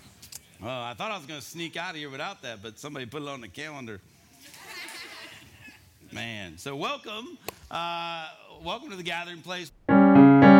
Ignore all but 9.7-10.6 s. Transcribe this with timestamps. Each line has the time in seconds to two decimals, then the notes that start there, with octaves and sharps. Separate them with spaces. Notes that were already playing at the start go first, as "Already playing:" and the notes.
9.89 G3 C#4
10.15 C#3
10.42 G3 C#4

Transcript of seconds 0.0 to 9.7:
Oh, I thought I was going to sneak out of here without that, but somebody put it on the calendar. Man, so welcome. Uh, welcome to the gathering place.